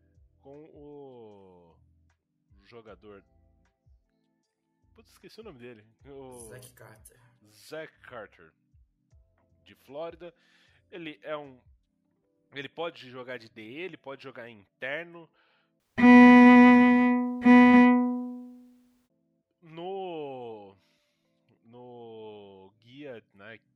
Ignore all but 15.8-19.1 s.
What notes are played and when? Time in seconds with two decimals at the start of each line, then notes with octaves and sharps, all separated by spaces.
16.01 B3
17.44 B3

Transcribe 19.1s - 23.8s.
No. No guia né,